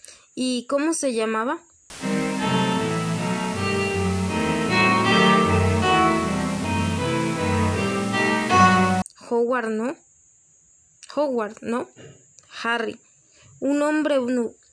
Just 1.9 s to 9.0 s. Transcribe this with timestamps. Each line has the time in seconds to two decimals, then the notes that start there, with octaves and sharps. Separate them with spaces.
2.00 D#3 G3 C4
2.38 C3 F#3 A3 C4 D#4 A4
2.76 A2 E3 B3 E4
3.14 B2 F#3 A3 D#4
3.52 G2 D#3 A3 G4
3.91 F#2 F#3 A3
4.29 E2 D#3 A3 C4 D#4
4.67 A2 G3 C4 D#4 F#4
5.05 D#3 F#3 A3 G4
5.45 F#2 D#3 A3
5.82 E2 D#3 A3 E4 F#4
6.21 E2 B2 G3 C4
6.59 F#2 E3 A3 C4 D#4
6.97 C3 E3 A3 C4 E4 B4
7.35 F#2 D#3 A3 D#4 B4
7.73 A2 G3 C4 G4
8.12 B2 A3 D#4 G4
8.50 G2 F#3 B3 F#4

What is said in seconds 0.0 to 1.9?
¿Y cómo se llamaba?